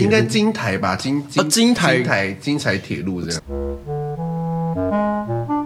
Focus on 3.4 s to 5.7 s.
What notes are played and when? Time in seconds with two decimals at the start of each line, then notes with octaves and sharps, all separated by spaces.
3.42 C#2
3.83 D3
4.16 E3
4.75 F#2
4.91 G#3
5.26 A#2
5.48 D4